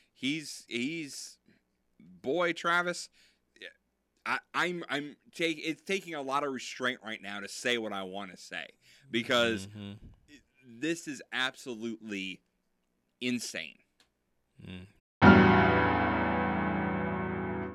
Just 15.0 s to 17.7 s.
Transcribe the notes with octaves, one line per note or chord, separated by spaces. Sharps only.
A1 E2 G2 F#3 G3 F6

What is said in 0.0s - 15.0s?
he's he's boy Travis. I, I'm I'm take it's taking a lot of restraint right now to say what I want to say because mm-hmm. this is absolutely insane. Mm.